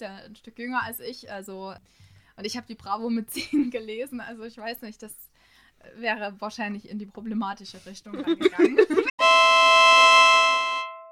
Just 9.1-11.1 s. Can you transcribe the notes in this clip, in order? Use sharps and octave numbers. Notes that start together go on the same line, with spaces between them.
E5 C6